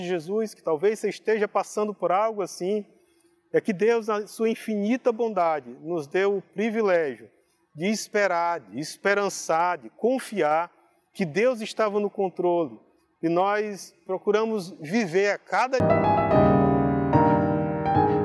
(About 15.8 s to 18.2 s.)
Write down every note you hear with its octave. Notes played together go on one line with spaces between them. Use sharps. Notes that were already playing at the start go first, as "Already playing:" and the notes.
Already playing: G#1 G2 E3 G3 A#3 D#5
E5
G#5
E5
D#2 C#3 G3 D#5
G2 D#3 A#3 A#5
G5
G2 D#3 G#3 G#5